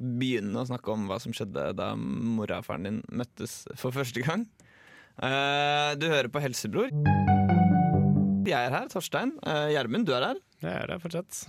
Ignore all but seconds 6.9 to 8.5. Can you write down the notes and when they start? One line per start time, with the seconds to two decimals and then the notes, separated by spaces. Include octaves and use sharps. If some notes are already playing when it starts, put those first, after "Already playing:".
Already playing: D3
7.06 G2 G#5
7.27 G2 F#5
7.49 F3 F#5
7.71 D3
7.93 G2
8.16 G2